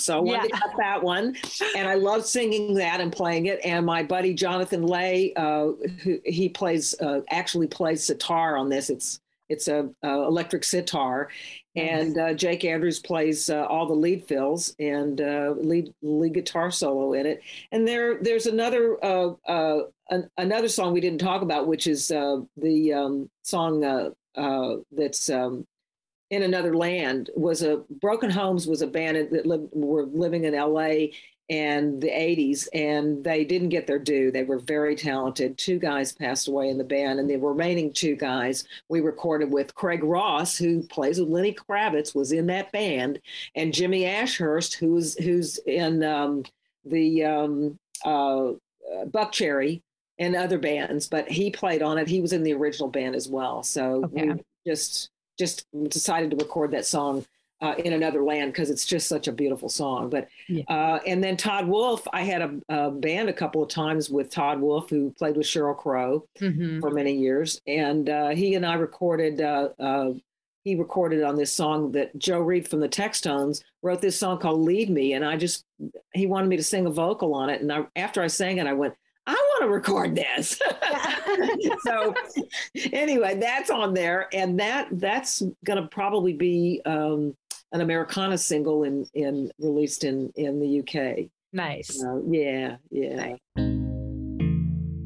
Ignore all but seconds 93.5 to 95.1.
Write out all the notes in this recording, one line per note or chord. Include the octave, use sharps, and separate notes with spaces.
C#2 B2 G#3 C4 D#4
E2 C#3 E3 A3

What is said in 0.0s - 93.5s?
So I wanted to Yeah. cut that one, and I love singing that and playing it. And my buddy Jonathan Lay, uh, who he plays uh, actually plays sitar on this. It's it's a, uh electric sitar, and uh, Jake Andrews plays uh, all the lead fills and uh, lead lead guitar solo in it. And there there's another uh, uh, an, another song we didn't talk about, which is uh, the um, song uh, uh, that's um, in another land was a broken homes was a band that lived, were living in la and the 80s and they didn't get their due. They were very talented. Two guys passed away in the band and the remaining two guys we recorded with. Craig ross who plays with lenny kravitz was in that band and jimmy ashhurst who's who's in um, the um, uh, uh, buckcherry and other bands but he played on it. He was in the original band as well. So Okay. we just just decided to record that song uh, in another land because it's just such a beautiful song. But Yeah. uh, and then Todd Wolfe, I had a, a band a couple of times with Todd Wolfe, who played with Sheryl Crow Mhm. for many years, and uh, he and I recorded. Uh, uh, he recorded on this song that Joe Read from the Textones wrote this song called "Lead Me," and I just he wanted me to sing a vocal on it, and I, after I sang it, I went. I want to record this. so anyway, that's on there, and that that's going to probably be um, an Americana single in in released in in the UK. nice Uh, yeah, yeah.